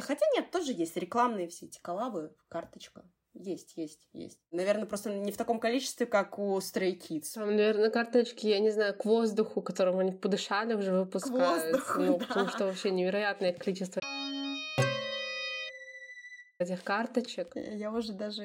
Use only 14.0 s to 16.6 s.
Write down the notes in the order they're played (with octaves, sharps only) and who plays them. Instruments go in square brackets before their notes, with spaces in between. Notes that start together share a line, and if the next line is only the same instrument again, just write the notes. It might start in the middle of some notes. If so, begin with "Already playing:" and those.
[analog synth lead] C#4 [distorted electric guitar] D#5
[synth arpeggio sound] C3 G6 [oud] C5 C#5 [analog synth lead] B6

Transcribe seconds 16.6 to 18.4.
этих карточек. Я уже даже,